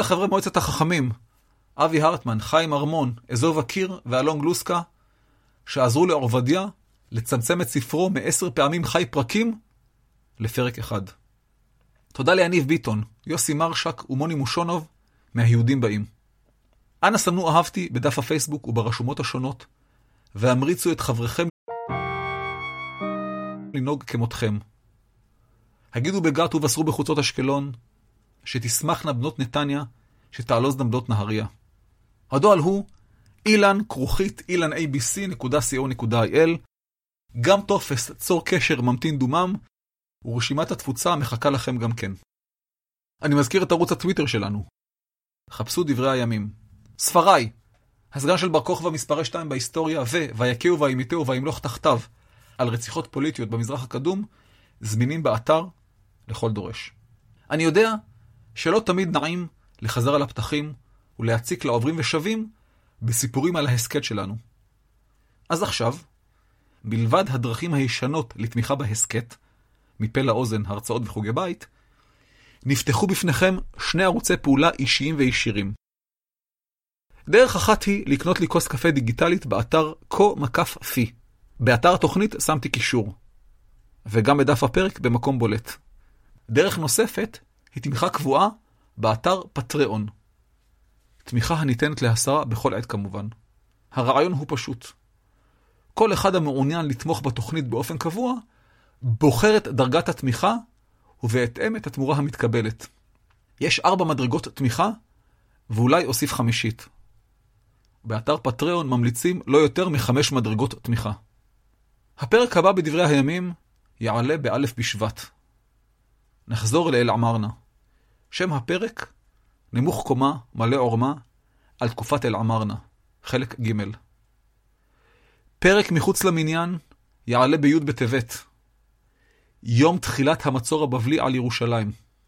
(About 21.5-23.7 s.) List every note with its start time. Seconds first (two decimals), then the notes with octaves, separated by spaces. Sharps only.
21.68 A#4 F5 A#5
21.89 C2 F2 G4 F5 C#6
23.01 G3 D#4 D#5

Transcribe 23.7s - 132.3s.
לנהוג כמותכם. הגידו בגת ובשרו בחוצות אשקלון, שתשמחנה בנות נתניה, שתעלוזנה בנות נהריה. הדואל הוא אילן כרוכית ilanabc.co.il גם טופס צור קשר ממתין דומם, ורשימת התפוצה מחכה לכם גם כן. אני מזכיר את ערוץ הטוויטר שלנו. חפשו דברי הימים. ספריי, הסגן של בר כוכבא מספרי 2 בהיסטוריה, ו "ויכהו וימיתהו וימלוך תחתיו" על רציחות פוליטיות במזרח הקדום, זמינים באתר לכל דורש. אני יודע שלא תמיד נעים לחזר על הפתחים ולהציק לעוברים ושבים בסיפורים על ההסכת שלנו. אז עכשיו, מלבד הדרכים הישנות לתמיכה בהסכת, מפה לאוזן, הרצאות וחוגי בית, נפתחו בפניכם שני ערוצי פעולה אישיים וישירים. דרך אחת היא לקנות לי כוס קפה דיגיטלית באתר פי. באתר התוכנית שמתי קישור. וגם בדף הפרק במקום בולט. דרך נוספת היא תמיכה קבועה באתר פטריאון. תמיכה הניתנת להסרה בכל עת כמובן. הרעיון הוא פשוט. כל אחד המעוניין לתמוך בתוכנית באופן קבוע, בוחר את דרגת התמיכה ובהתאם את התמורה המתקבלת. יש ארבע מדרגות תמיכה, ואולי אוסיף חמישית. באתר פטריון ממליצים לא יותר מחמש מדרגות תמיכה. הפרק הבא בדברי הימים יעלה באלף בשבט. נחזור לאל עמרנה. שם הפרק, נמוך קומה, מלא עורמה, על תקופת אל עמרנה, חלק ג'. פרק מחוץ למניין יעלה בי' בטבת. יום תחילת המצור הבבלי על ירושלים.